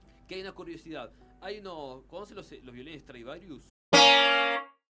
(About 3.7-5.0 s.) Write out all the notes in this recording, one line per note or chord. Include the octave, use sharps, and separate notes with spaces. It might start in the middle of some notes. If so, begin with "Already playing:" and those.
A#3 C#4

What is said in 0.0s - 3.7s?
Que hay una curiosidad. Hay uno, ¿conocen los, los violines Stradivarius?